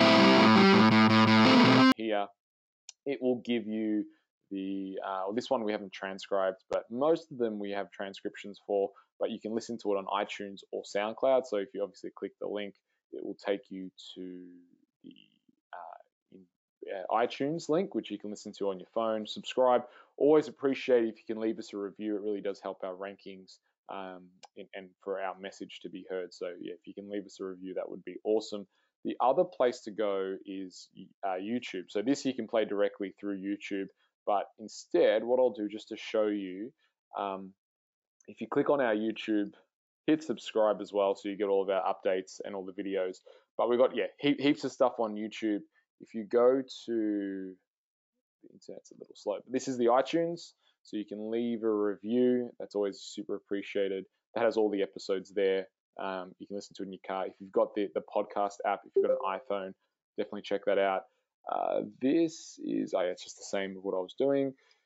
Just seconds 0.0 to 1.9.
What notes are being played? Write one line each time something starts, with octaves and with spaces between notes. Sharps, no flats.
A2 C4 E4
G3
A2
G3
A2
A2
A2
A2
A3 C4
B3
B2 C4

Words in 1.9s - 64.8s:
here, it will give you the uh, this one we haven't transcribed, but most of them we have transcriptions for. But you can listen to it on iTunes or SoundCloud. So if you obviously click the link, it will take you to the uh, uh, iTunes link, which you can listen to on your phone. Subscribe. Always appreciate if you can leave us a review. It really does help our rankings um, and, and for our message to be heard. So yeah, if you can leave us a review, that would be awesome. The other place to go is uh, YouTube. So this you can play directly through YouTube, but instead, what I'll do just to show you, um, if you click on our YouTube, hit subscribe as well, so you get all of our updates and all the videos. But we've got yeah he heaps of stuff on YouTube. If you go to the internet's a little slow, but this is the iTunes, so you can leave a review. That's always super appreciated. That has all the episodes there. Um, you can listen to it in your car. If you've got the, the podcast app, if you've got an iPhone, definitely check that out. Uh, this is, oh yeah, it's just the same of what I was doing.